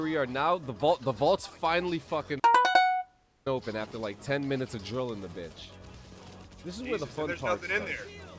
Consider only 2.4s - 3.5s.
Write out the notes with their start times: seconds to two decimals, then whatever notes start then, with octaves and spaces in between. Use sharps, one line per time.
2.44 A#4
2.54 B4
2.65 F#5
2.75 F#5